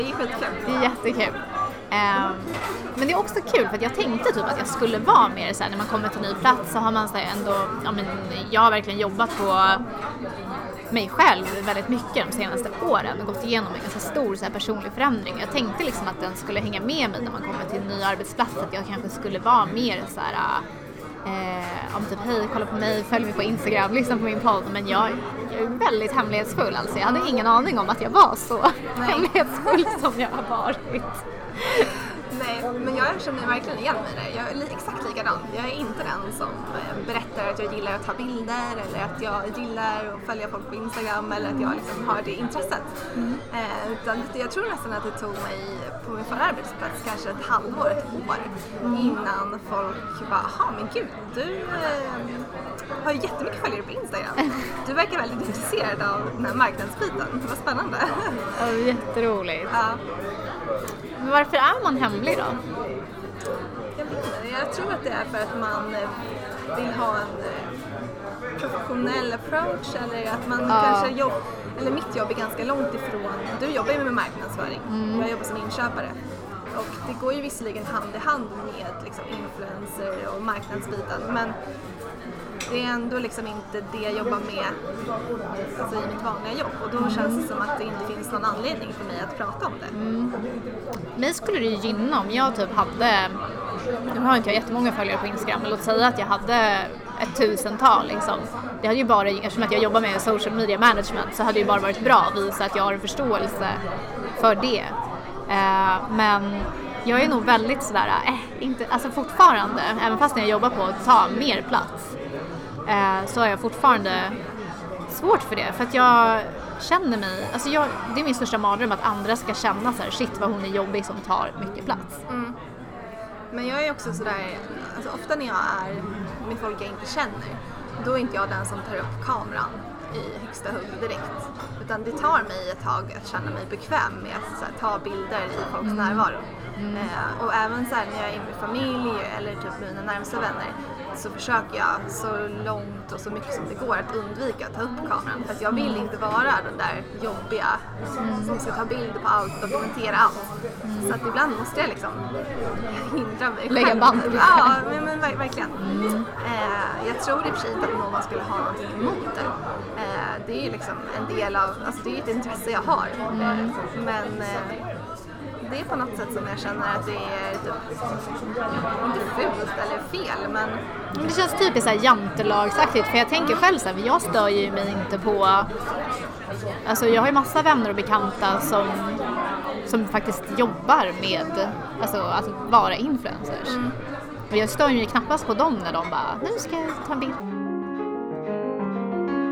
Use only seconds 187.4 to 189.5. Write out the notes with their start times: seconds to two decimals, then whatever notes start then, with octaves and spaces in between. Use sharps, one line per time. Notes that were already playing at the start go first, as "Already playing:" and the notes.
Already playing: G3 G#4
187.50 C#4
187.66 F4
187.82 C#4
187.99 G#4
188.15 A#3
188.31 D#3
188.47 G#3
188.63 C4
188.79 G3
188.95 A#3
189.12 F4
189.28 C#4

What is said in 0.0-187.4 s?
Är skitkul. Det är jättekul. Ehm, men det är också kul för att jag tänkte typ att jag skulle vara mer såhär när man kommer till ny plats så har man så här ändå, ja men jag har verkligen jobbat på mig själv väldigt mycket de senaste åren och gått igenom en ganska stor så här, personlig förändring. Jag tänkte liksom att den skulle hänga med mig när man kommer till en ny arbetsplats, att jag kanske skulle vara mer så här Eh, om typ hej, kolla på mig, följ mig på Instagram, lyssna på min podd. Men jag, jag är väldigt hemlighetsfull alltså. Jag hade ingen aning om att jag var så Nej. hemlighetsfull som jag har varit. Nej, men jag känner verkligen igen mig där. Jag är exakt likadan. Jag är inte den som eh, berättar att jag gillar att ta bilder eller att jag gillar att följa folk på Instagram eller att jag liksom har det intresset. Eh, utan jag tror nästan att det tog mig på min förra arbetsplats kanske ett halvår, ett år innan folk bara, jaha men gud, du eh, har ju jättemycket följare på Instagram. Du verkar väldigt intresserad av den här marknadsbiten. Vad spännande. Ja, jätteroligt. ja. Men varför är man hemlig då? Jag inte, jag tror att det är för att man eh, vill ha en eh, professionell approach eller att man Ja. kanske jobb, eller mitt jobb är ganska långt ifrån, du jobbar ju med marknadsföring, Mm. jag jobbar som inköpare. Och det går ju visserligen hand i hand med liksom, influencer och marknadsbiten men det är ändå liksom inte det jag jobbar med alltså, i mitt vanliga jobb och då känns det som att det inte finns någon anledning för mig att prata om det. Mm. Mig skulle det gynna om jag typ hade, nu har inte jag jättemånga följare på Instagram, men låt säga att jag hade ett tusental liksom. Det hade ju bara, eftersom att jag jobbar med social media management så hade det ju bara varit bra att visa att jag har en förståelse för det. Eh, men jag är nog väldigt sådär, eh, inte, alltså fortfarande, även fast när jag jobbar på att ta mer plats, eh, så har jag fortfarande svårt för det. För att jag känner mig, alltså jag, det är min största mardröm att andra ska känna så här, shit vad hon är jobbig som tar mycket plats. Men jag är också sådär, alltså ofta när jag är med folk jag inte känner, då är inte jag den som tar upp kameran i högsta hugg direkt. Utan det tar mig ett tag att känna mig bekväm med att här, ta bilder i folks närvaro. Eh, och även så här, när jag är med familj eller typ mina närmsta vänner så försöker jag så långt och så mycket som det går att undvika att ta upp kameran. För att jag vill inte vara den där jobbiga som ska ta bilder på allt, dokumentera allt. Så att ibland måste jag liksom hindra mig Lägga själv. band på dig Ja, men, men ver- verkligen. Eh, jag tror i och för sig inte att någon skulle ha någonting emot det. Eh, det är ju liksom en del av, alltså det är ju ett intresse jag har. Eh, men eh, det är på något sätt som jag känner att det är typ, inte fult eller fel men Men det känns typiskt så här jantelagsaktigt för jag tänker själv så här, jag stör ju mig inte på Alltså jag har ju massa vänner och bekanta som, som faktiskt jobbar med alltså, att vara influencers. Och jag stör mig knappast på dem när de bara, nu ska jag ta en bild,